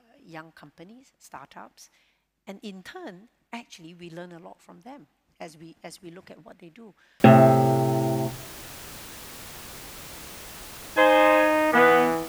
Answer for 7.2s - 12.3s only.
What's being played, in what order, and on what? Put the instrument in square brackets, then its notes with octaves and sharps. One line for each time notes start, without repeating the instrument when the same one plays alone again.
[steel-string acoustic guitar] A2 C3
[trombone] D#4 [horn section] C5 G#5
[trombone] E3 [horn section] B3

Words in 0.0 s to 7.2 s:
young companies, startups. And in turn, actually, we learn a lot from them as we, as we look at what they do.